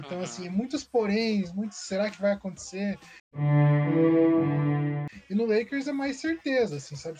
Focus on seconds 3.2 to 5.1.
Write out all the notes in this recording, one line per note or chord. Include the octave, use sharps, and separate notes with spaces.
D3
E3
D3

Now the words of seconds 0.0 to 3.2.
Então, uhum. assim, muitos poréns, muitos será que vai acontecer?